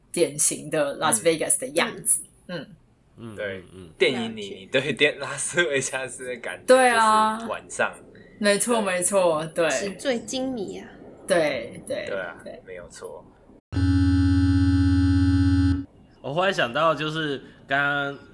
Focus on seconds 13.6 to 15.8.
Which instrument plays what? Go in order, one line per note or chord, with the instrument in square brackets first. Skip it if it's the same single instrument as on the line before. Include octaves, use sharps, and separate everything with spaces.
[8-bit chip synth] F2 G#2 C#4